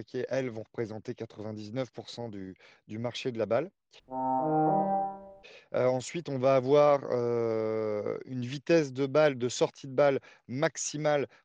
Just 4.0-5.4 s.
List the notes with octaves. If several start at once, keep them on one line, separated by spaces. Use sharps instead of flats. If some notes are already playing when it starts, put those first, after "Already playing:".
C3
D#3
G3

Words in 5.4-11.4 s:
ensuite, on va avoir une vitesse de balle, de sortie de balle maximale